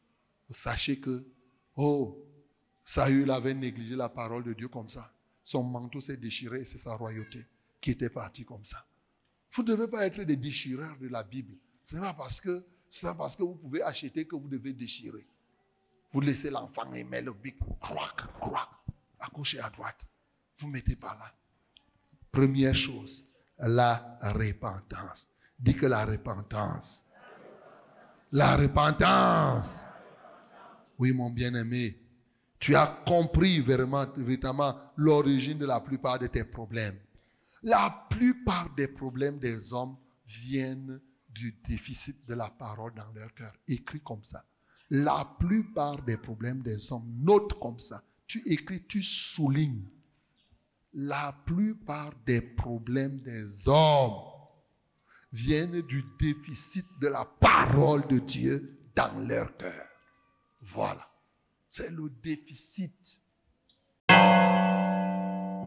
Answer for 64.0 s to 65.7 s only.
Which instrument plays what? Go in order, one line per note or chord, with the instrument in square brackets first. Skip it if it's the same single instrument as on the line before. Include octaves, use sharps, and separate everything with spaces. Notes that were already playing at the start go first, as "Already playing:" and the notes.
[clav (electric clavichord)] G2 B4 C5 [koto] F#3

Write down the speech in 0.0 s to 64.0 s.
Sachez que, oh, Saül avait négligé la parole de Dieu comme ça. Son manteau s'est déchiré et c'est sa royauté qui était partie comme ça. Vous ne devez pas être des déchireurs de la Bible. Ce n'est pas parce que, c'est parce que vous pouvez acheter que vous devez déchirer. Vous laissez l'enfant aimer le bic, croac, croac, à gauche et à droite. Vous mettez par là. Première chose, la repentance. Dis que la repentance. La repentance. Oui, mon bien-aimé, tu as compris vraiment, véritablement l'origine de la plupart de tes problèmes. La plupart des problèmes des hommes viennent du déficit de la parole dans leur cœur. Écrit comme ça. La plupart des problèmes des hommes, note comme ça. Tu écris, tu soulignes la plupart des problèmes des hommes viennent du déficit de la parole de Dieu dans leur cœur. Voilà. C'est le déficit.